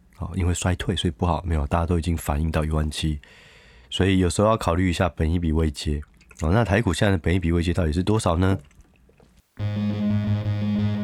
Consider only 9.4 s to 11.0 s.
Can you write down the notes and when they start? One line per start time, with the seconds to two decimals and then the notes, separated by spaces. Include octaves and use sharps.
9.59 G#2
9.76 G#3
9.93 G#3
10.10 G#2
10.27 G#2
10.45 G#2
10.62 G#3
10.78 G#2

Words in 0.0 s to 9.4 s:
啊，因为衰退所以不好，没有，大家都已经反映到一万七，所以有时候要考虑一下本益比位阶哦。那台股现在的本益比位阶到底是多少呢？